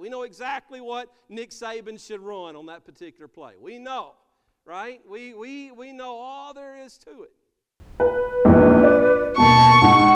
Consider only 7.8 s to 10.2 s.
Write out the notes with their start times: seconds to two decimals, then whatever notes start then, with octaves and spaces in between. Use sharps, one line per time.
8.00 B4
8.45 A#1 E2 G#2 B4
8.84 D5
9.38 D#2 B2 A5 C#6
9.82 G#2 F#5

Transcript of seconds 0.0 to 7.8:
We know exactly what Nick Saban should run on that particular play. We know, right? We, we, we know all there is to it.